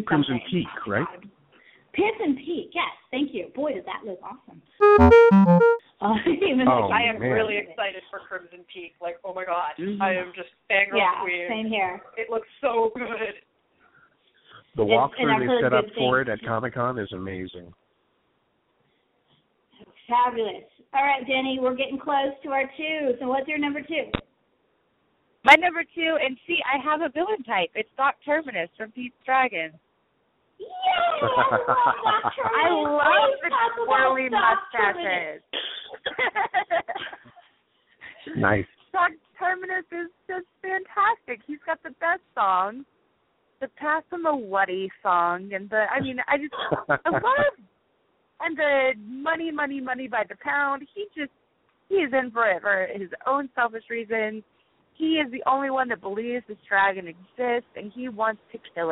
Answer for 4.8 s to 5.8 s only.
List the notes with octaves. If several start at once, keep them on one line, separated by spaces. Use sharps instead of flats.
G#4
E2
A#4
G3
F3
A#4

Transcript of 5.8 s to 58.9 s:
Uh, even Oh, like, I am man. really excited for Crimson Peak. Like, oh my god, Mhm. I am just fangirl Yeah. queen. Same here. It looks so good. The It's- and walkthrough I've they set up for it at Comic Con is amazing. Fabulous. All right, Denny, we're getting close to our two. So what's your number two? My number two, and see, I have a villain type. It's Doc Terminus from Pete's Dragon. Yay! I love Doc Terminus. I love Please the talk twirly mustaches. Nice. Doc Terminus is just fantastic. He's got the best songs. The Passamaquoddy song, and the, I mean, I just, I love, and the money, money, money by the pound. He just, he is in for it for his own selfish reasons. He is the only one that believes this dragon exists, and he wants to kill